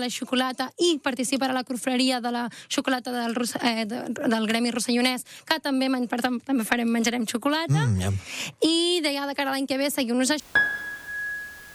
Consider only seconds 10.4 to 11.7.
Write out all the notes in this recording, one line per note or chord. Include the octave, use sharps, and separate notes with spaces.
G#6